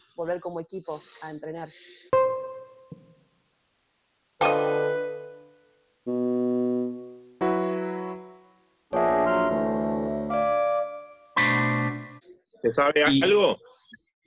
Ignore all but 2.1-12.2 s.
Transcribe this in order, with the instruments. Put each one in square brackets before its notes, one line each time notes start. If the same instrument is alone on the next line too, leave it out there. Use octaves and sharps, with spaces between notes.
[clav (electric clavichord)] C5
[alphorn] D3 [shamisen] F3 D#5 [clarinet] B4 [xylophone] G5 D6 D#7
[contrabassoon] B2
[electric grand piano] F#3 E4 F#4 B4
[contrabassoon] A#1 [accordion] B3 D4 G#4 [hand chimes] C#5 E5
[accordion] F#3 C6 F6
[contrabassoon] D2 [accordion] E3 A3
[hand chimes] D5 F5 [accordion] D6
[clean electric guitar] B2 A3 D4 F#4 C5 B5